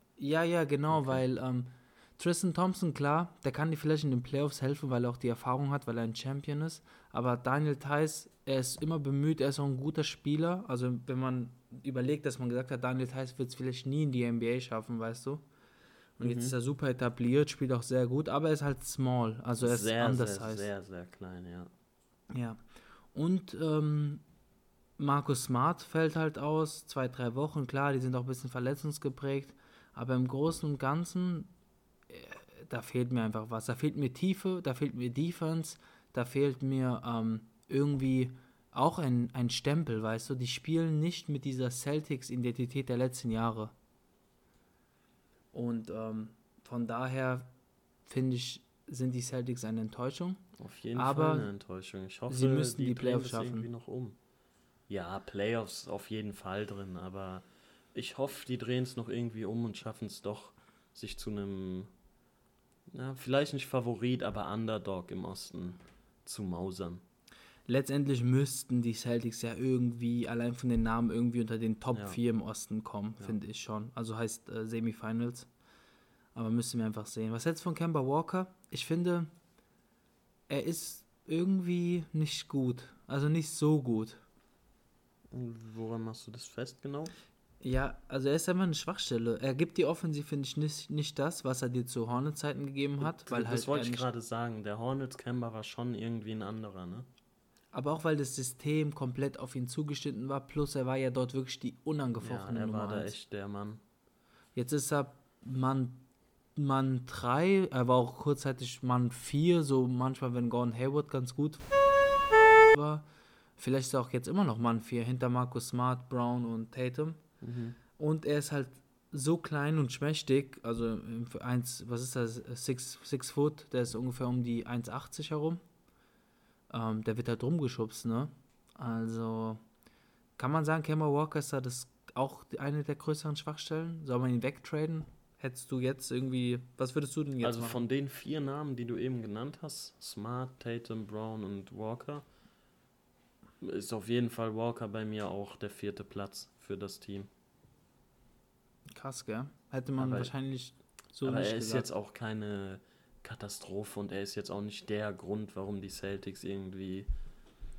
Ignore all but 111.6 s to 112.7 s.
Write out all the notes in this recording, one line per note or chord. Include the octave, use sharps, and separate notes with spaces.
C#5
C#5
A4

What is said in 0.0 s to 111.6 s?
ja, ja, genau, Okay. weil ähm, Tristan Thompson, klar, der kann dir vielleicht in den Playoffs helfen, weil er auch die Erfahrung hat, weil er ein Champion ist. Aber Daniel Theiss, er ist immer bemüht, er ist auch ein guter Spieler. Also wenn man überlegt, dass man gesagt hat, Daniel Theiss wird es vielleicht nie in die NBA schaffen, weißt du. Und jetzt Mhm. ist er super etabliert, spielt auch sehr gut, aber er ist halt small, also er ist sehr, anders sehr, heißt. sehr, sehr klein, ja. Ja. Und ähm, Markus Smart fällt halt aus, zwei, drei Wochen, klar, die sind auch ein bisschen verletzungsgeprägt, aber im Großen und Ganzen, äh, da fehlt mir einfach was. Da fehlt mir Tiefe, da fehlt mir Defense, da fehlt mir ähm, irgendwie auch ein, ein Stempel, weißt du? Die spielen nicht mit dieser Celtics-Identität der letzten Jahre. Und ähm, von daher finde ich, sind die Celtics eine Enttäuschung. Auf jeden Aber Fall eine Enttäuschung. Ich hoffe, sie müssten die drehen Playoffs schaffen. irgendwie noch um. Ja, Playoffs auf jeden Fall drin, aber ich hoffe, die drehen es noch irgendwie um und schaffen es doch, sich zu einem, na, vielleicht nicht Favorit, aber Underdog im Osten zu mausern. Letztendlich müssten die Celtics ja irgendwie, allein von den Namen, irgendwie unter den Top Ja. 4 im Osten kommen, Ja. finde ich schon. Also heißt äh, Semifinals. Aber müssen wir einfach sehen. Was du von Kemba Walker? Ich finde, er ist irgendwie nicht gut. Also nicht so gut. Und Woran machst du das fest genau? Ja, also er ist einfach eine Schwachstelle. Er gibt dir offensiv, finde ich, nicht, nicht das, was er dir zu Hornet-Zeiten gegeben hat. Weil das halt wollte er ich gerade sagen. Der Hornets Camber war schon irgendwie ein anderer, ne? aber auch weil das System komplett auf ihn zugeschnitten war. Plus er war ja dort wirklich die Ja, unangefochtene er war Nummer da eins. echt der Mann. Jetzt ist er Mann, Mann 3, er war auch kurzzeitig Mann 4, so manchmal, wenn Gordon Hayward ganz gut